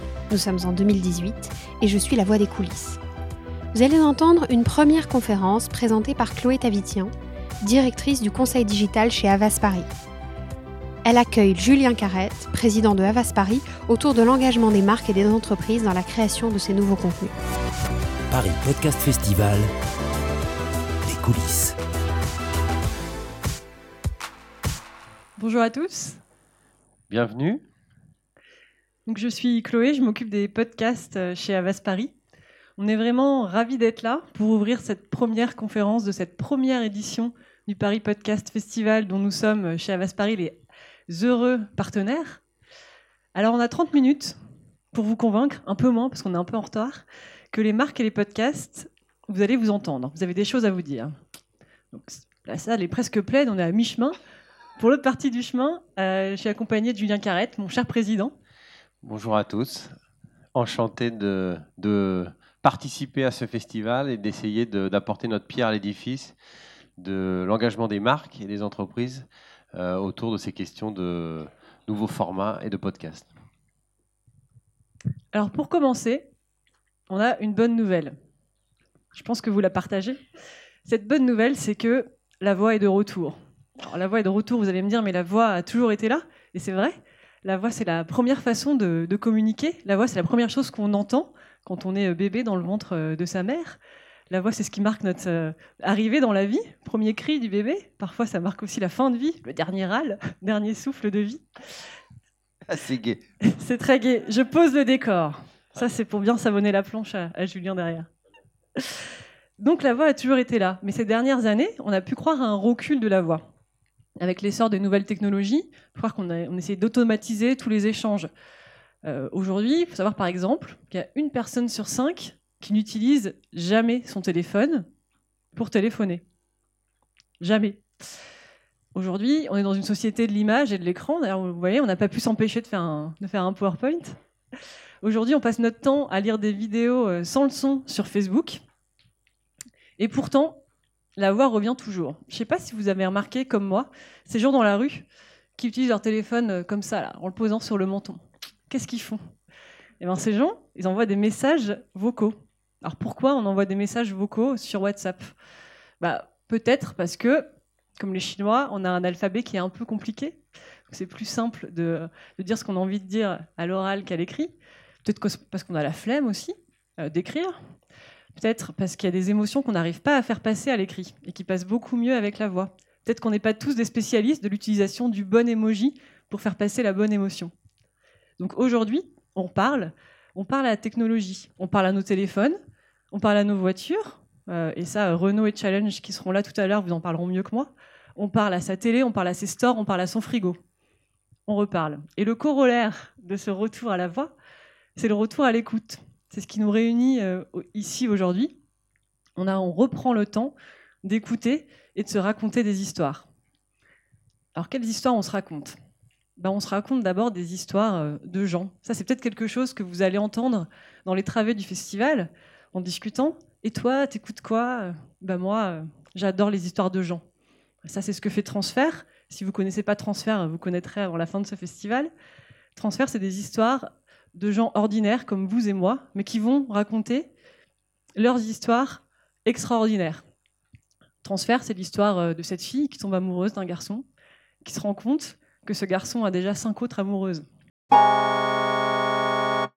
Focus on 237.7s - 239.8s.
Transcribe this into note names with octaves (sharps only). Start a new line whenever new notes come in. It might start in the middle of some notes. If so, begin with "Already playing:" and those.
C3 G#3 G#5 A#5 C#6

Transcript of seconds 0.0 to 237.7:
Nous sommes en 2018 et je suis la voix des coulisses. Vous allez entendre une première conférence présentée par Chloé Tavitian, directrice du conseil digital chez Avas Paris. Elle accueille Julien Carrette, président de Havas Paris, autour de l'engagement des marques et des entreprises dans la création de ces nouveaux contenus. Paris Podcast Festival, les coulisses. Bonjour à tous. Bienvenue. Donc, je suis Chloé, je m'occupe des podcasts euh, chez Avas Paris. On est vraiment ravis d'être là pour ouvrir cette première conférence de cette première édition du Paris Podcast Festival dont nous sommes euh, chez Avas Paris les heureux partenaires. Alors on a 30 minutes pour vous convaincre, un peu moins parce qu'on est un peu en retard, que les marques et les podcasts, vous allez vous entendre. Vous avez des choses à vous dire. Donc, la salle est presque pleine, on est à mi-chemin. Pour l'autre partie du chemin, euh, je suis accompagné de Julien Carrette, mon cher président. Bonjour à tous. Enchanté de, de participer à ce festival et d'essayer d'apporter notre pierre à l'édifice de l'engagement des marques et des entreprises euh, autour de ces questions de nouveaux formats et de podcasts. Alors pour commencer, on a une bonne nouvelle. Je pense que vous la partagez. Cette bonne nouvelle, c'est que la voix est de retour. La voix est de retour, vous allez me dire, mais la voix a toujours été là, et c'est vrai. La voix, c'est la première façon de, de communiquer. La voix, c'est la première chose qu'on entend quand on est bébé dans le ventre euh, de sa mère. La voix, c'est ce qui marque notre euh, arrivée dans la vie, premier cri du bébé. Parfois, ça marque aussi la fin de vie, le dernier râle, dernier souffle de vie. Ah, c'est gai. c'est très gai. Je pose le décor. Ça, c'est pour bien savonner la planche à, Julien derrière. Donc la voix a toujours été là, mais ces dernières années, on a pu croire à un recul de la voix. Avec l'essor des nouvelles technologies, croire qu'on on essaie d'automatiser tous les échanges. Euh, aujourd'hui, il faut savoir par exemple qu'il y a une personne sur cinq qui n'utilise jamais son téléphone pour téléphoner. Jamais. Aujourd'hui, on est dans une société de l'image et de l'écran. D'ailleurs, vous voyez, on n'a pas pu s'empêcher de, faire un, PowerPoint. Aujourd'hui, on passe notre temps à lire des vidéos euh, sans le son sur Facebook. Et pourtant, la voix revient toujours. Je ne sais pas si vous avez remarqué, comme moi, ces gens dans la rue qui utilisent leur téléphone euh, comme ça, en le posant sur le menton. Qu'est-ce qu'ils font? Eh bien, ces gens, ils envoient des messages vocaux. Alors pourquoi on envoie des messages vocaux sur WhatsApp? Bah, Peut-être parce que, comme les Chinois, on a un alphabet qui est un peu compliqué. C'est plus simple de, dire ce qu'on a envie de dire à l'oral qu'à l'écrit. Peut-être parce qu'on a la flemme aussi euh, d'écrire. Peut-être parce qu'il y a des émotions qu'on n'arrive pas à faire passer à l'écrit et qui passent beaucoup mieux avec la voix. Peut-être qu'on n'est pas tous des spécialistes de l'utilisation du bon emoji pour faire passer la bonne émotion. Donc aujourd'hui, on parle, on parle à la technologie, on parle à nos téléphones, on parle à nos voitures, euh, et ça, Renault et Challenge qui seront là tout à l'heure vous en parleront mieux que moi. On parle à sa télé, on parle à ses stores, on parle à son frigo. On reparle. Et le corollaire de ce retour à la voix, c'est le retour à l'écoute. C'est ce qui nous réunit euh, ici aujourd'hui. On, reprend le temps d'écouter et de se raconter des histoires. Alors, quelles histoires on se raconte? Ben, On se raconte d'abord des histoires euh, de gens. Ça, c'est peut-être quelque chose que vous allez entendre dans les travées du festival en discutant. Et toi, t'écoutes quoi? Ben moi, euh, j'adore les histoires de gens. Ça, c'est ce que fait Transfert. Si vous connaissez pas Transfert, vous connaîtrez avant la fin de ce festival. Transfert, c'est des histoires de gens ordinaires comme vous et moi, mais qui vont raconter leurs histoires extraordinaires. Transfert, c'est l'histoire euh, de cette fille qui tombe amoureuse d'un garçon, qui se rend compte que ce garçon a déjà cinq autres amoureuses.